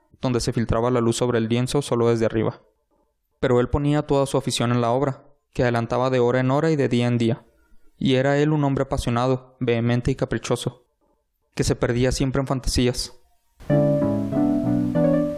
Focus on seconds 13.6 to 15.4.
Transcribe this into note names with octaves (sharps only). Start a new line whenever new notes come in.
D3 G#3 C#4 E4 D5
A2 G#3 C#4 E4
C#3 G#3 B3 D4 E5
B2 F#3 B3 D4
E3 B3 D4 D5
C#5
D5